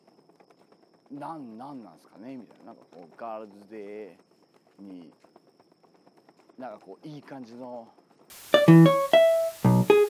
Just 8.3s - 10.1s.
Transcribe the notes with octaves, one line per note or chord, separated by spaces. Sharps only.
D5
E3
C#5
E5
B1
G#4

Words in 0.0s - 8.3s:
うなんなんなんですかねみたいななんかこうガールズデーになんかこういい感じの